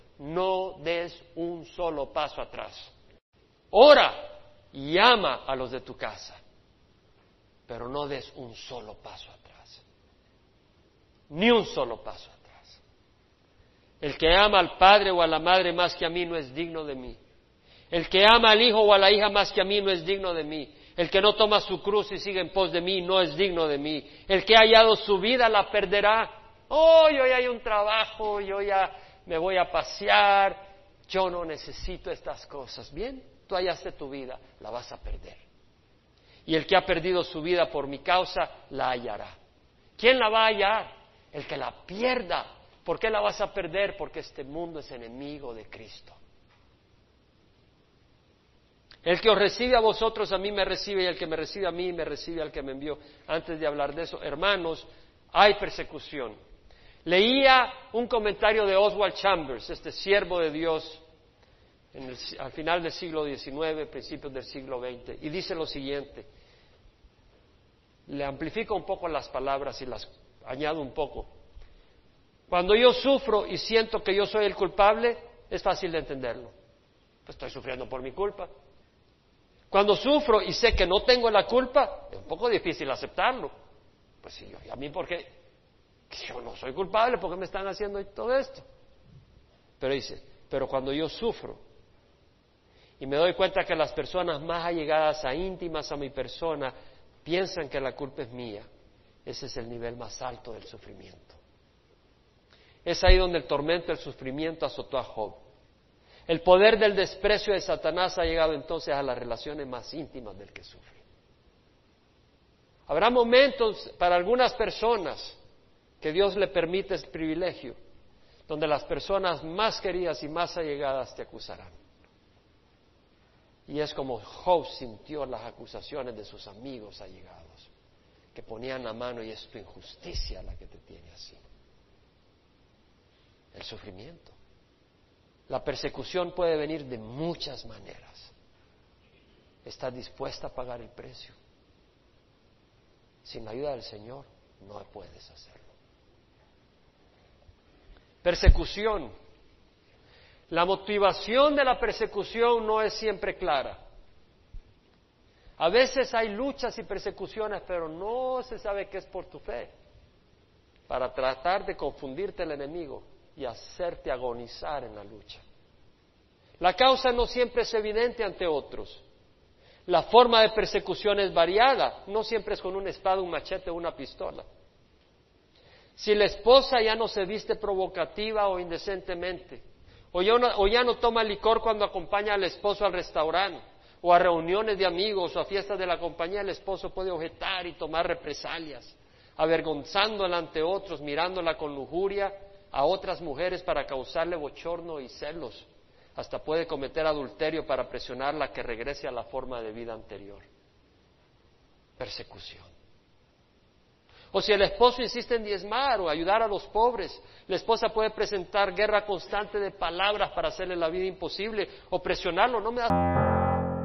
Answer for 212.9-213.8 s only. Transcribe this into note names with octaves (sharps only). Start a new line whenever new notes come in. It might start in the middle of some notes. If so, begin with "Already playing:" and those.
Already playing: F2
F1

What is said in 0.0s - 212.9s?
no des un solo paso atrás. Ora y ama a los de tu casa, pero no des un solo paso atrás. Ni un solo paso atrás. El que ama al padre o a la madre más que a mí no es digno de mí. El que ama al hijo o a la hija más que a mí no es digno de mí. El que no toma su cruz y sigue en pos de mí no es digno de mí. El que ha hallado su vida la perderá. Oh, yo ya hay un trabajo, yo ya me voy a pasear, yo no necesito estas cosas. Bien, tú hallaste tu vida, la vas a perder. Y el que ha perdido su vida por mi causa, la hallará. ¿Quién la va a hallar? El que la pierda. ¿Por qué la vas a perder? Porque este mundo es enemigo de Cristo. El que os recibe a vosotros, a mí me recibe, y el que me recibe a mí, me recibe al que me envió. Antes de hablar de eso, hermanos, hay persecución. Leía un comentario de Oswald Chambers, este siervo de Dios, al final del siglo XIX, principios del siglo XX, y dice lo siguiente. Le amplifico un poco las palabras y las añado un poco. Cuando yo sufro y siento que yo soy el culpable, es fácil de entenderlo. Pues estoy sufriendo por mi culpa. Cuando sufro y sé que no tengo la culpa, es un poco difícil aceptarlo. Pues sí, ¿y a mí por qué? Yo no soy culpable, ¿por qué me están haciendo todo esto? Pero dice, pero cuando yo sufro y me doy cuenta que las personas más allegadas a íntimas a mi persona piensan que la culpa es mía, ese es el nivel más alto del sufrimiento. Es ahí donde el tormento, el sufrimiento azotó a Job. El poder del desprecio de Satanás ha llegado entonces a las relaciones más íntimas del que sufre. Habrá momentos para algunas personas que Dios le permite el privilegio, donde las personas más queridas y más allegadas te acusarán. Y es como Job sintió las acusaciones de sus amigos allegados, que ponían la mano y es tu injusticia la que te tiene así. El sufrimiento. La persecución puede venir de muchas maneras. ¿Estás dispuesta a pagar el precio? Sin la ayuda del Señor no puedes hacerlo. Persecución. La motivación de la persecución no es siempre clara. A veces hay luchas y persecuciones, pero no se sabe que es por tu fe, para tratar de confundirte el enemigo y hacerte agonizar en la lucha. La causa no siempre es evidente ante otros. La forma de persecución es variada, no siempre es con una espada, un machete o una pistola. Si la esposa ya no se viste provocativa o indecentemente, o ya, no, o ya no toma licor cuando acompaña al esposo al restaurante, o a reuniones de amigos o a fiestas de la compañía, el esposo puede objetar y tomar represalias, avergonzándola ante otros, mirándola con lujuria a otras mujeres para causarle bochorno y celos. Hasta puede cometer adulterio para presionarla que regrese a la forma de vida anterior. Persecución. O si el esposo insiste en diezmar o ayudar a los pobres, la esposa puede presentar guerra constante de palabras para hacerle la vida imposible o presionarlo, no me da